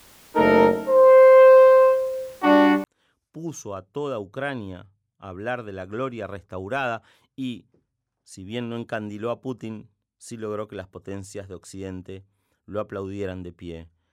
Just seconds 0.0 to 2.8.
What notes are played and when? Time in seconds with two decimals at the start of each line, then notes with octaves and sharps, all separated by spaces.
0.36 F#1 A3 D#4 A4 A#4
0.88 C5
2.43 G3 D4 F#4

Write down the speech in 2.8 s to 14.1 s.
puso a toda Ucrania a hablar de la gloria restaurada y, si bien no encandiló a Putin, sí logró que las potencias de Occidente lo aplaudieran de pie